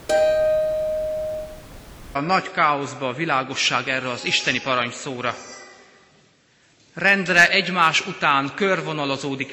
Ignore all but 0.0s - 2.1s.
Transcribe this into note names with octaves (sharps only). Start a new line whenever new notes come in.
D#5 G5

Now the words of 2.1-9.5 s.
a nagy káoszba a világosság erre az isteni parancsszóra. Rendre egymás után körvonalazódik